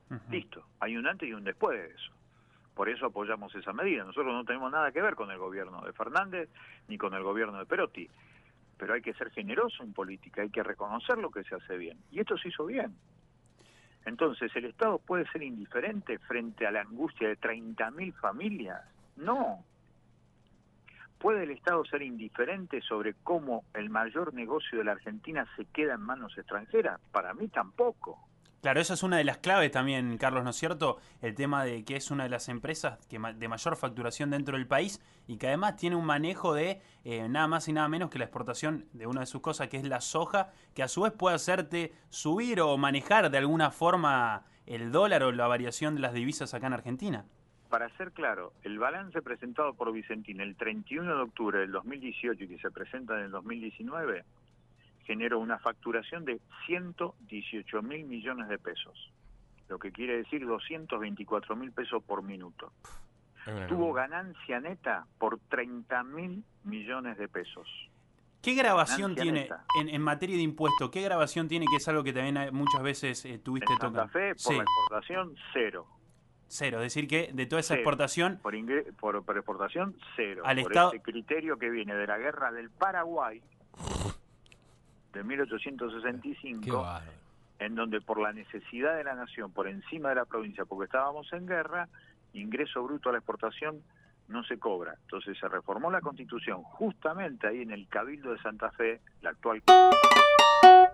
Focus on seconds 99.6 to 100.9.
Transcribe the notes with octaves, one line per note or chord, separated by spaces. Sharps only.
F#4 D#6
D5
D6
B5
D5 D6
D5 A#5
F#4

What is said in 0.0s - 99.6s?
Listo, hay un antes y un después de eso. Por eso apoyamos esa medida. Nosotros no tenemos nada que ver con el gobierno de Fernández ni con el gobierno de Perotti. Pero hay que ser generoso en política, hay que reconocer lo que se hace bien. Y esto se hizo bien. Entonces, ¿el Estado puede ser indiferente frente a la angustia de 30.000 familias? No. ¿Puede el Estado ser indiferente sobre cómo el mayor negocio de la Argentina se queda en manos extranjeras? Para mí tampoco. Claro, esa es una de las claves también, Carlos, ¿no es cierto? El tema de que es una de las empresas que de mayor facturación dentro del país y que además tiene un manejo de eh, nada más y nada menos que la exportación de una de sus cosas, que es la soja, que a su vez puede hacerte subir o manejar de alguna forma el dólar o la variación de las divisas acá en Argentina. Para ser claro, el balance presentado por Vicentín el 31 de octubre del 2018 y que se presenta en el 2019 generó una facturación de 118 mil millones de pesos, lo que quiere decir 224 mil pesos por minuto. Tuvo ganancia neta por 30 mil millones de pesos. ¿Qué grabación tiene en, materia de impuestos? ¿Qué grabación tiene que es algo que también muchas veces eh, tuviste en Santa Fe, por la exportación, cero. Cero, es decir que de toda esa exportación... Por, por, exportación, cero. Al por Estado... ese criterio que viene de la guerra del Paraguay, de 1865, en donde por la necesidad de la nación, por encima de la provincia, porque estábamos en guerra, ingreso bruto a la exportación no se cobra. Entonces se reformó la constitución justamente ahí en el Cabildo de Santa Fe, la actual